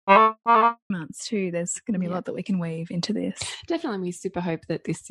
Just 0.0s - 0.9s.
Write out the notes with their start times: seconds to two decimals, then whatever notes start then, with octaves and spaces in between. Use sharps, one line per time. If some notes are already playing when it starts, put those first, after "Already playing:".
0.09 G3
0.17 A3
0.48 A#3
0.55 A3
0.62 A#3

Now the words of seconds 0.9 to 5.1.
months too, there's going to be yeah. a lot that we can weave into this. Definitely. We super hope that this